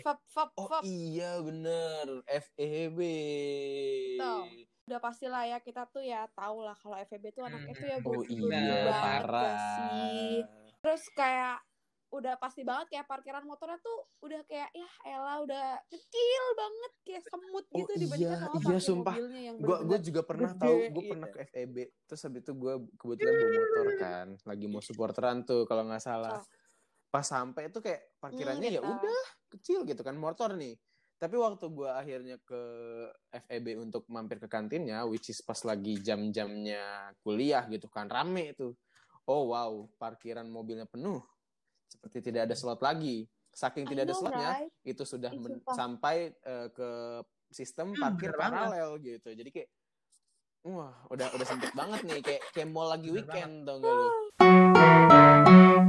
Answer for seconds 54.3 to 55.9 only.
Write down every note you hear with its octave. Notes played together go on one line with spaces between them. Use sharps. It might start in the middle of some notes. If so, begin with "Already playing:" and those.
F#3 F#4
E3 A#4
D3 E5
F#3 F#4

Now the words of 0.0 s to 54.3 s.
Fab, fab, Oh iya bener, FEB. Tuh. udah pasti lah ya kita tuh ya tahu lah kalau FEB tuh anaknya tuh ya Oh iya, parah. sih terus kayak udah pasti banget kayak parkiran motornya tuh udah kayak ya Ella udah kecil banget kayak semut Oh gitu iya, dibandingkan sama iya, sumpah. mobilnya yang Gue gue juga pernah gede, tahu, gue gitu. pernah ke FEB. Terus habis itu gue kebetulan bawa motor kan, lagi mau supporteran tuh kalau nggak salah. Oh. Pas sampai itu kayak parkirannya Hmm, ya gitu. udah kecil gitu kan motor nih. Tapi waktu gue akhirnya ke FEB untuk mampir ke kantinnya, which is pas lagi jam-jamnya kuliah gitu kan, rame itu. Oh wow, parkiran mobilnya penuh. Seperti tidak ada slot lagi. Saking tidak ada know, slotnya, right? itu sudah men- sampai eh, ke sistem Hmm, parkir bener banget. paralel gitu. Jadi kayak wah, udah udah sempit banget nih kayak kayak mau lagi Bener weekend gak lu.